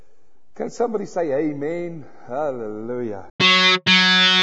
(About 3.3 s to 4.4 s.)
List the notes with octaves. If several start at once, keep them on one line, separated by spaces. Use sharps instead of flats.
F#3
F#3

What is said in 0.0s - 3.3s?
Can somebody say amen? Hallelujah.